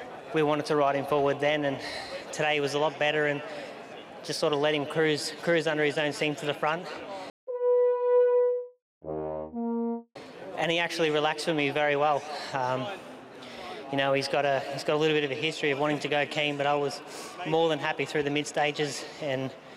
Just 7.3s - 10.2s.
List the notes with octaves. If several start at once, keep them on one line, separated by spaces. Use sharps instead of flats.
B4
D#2
A#3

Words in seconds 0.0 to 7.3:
we wanted to ride him forward then, and today he was a lot better and just sort of let him cruise cruise under his own steam to the front,